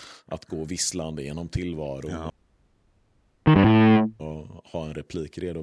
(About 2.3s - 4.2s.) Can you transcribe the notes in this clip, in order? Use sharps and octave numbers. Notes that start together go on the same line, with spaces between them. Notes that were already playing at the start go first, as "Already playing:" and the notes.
D#3
G2
A2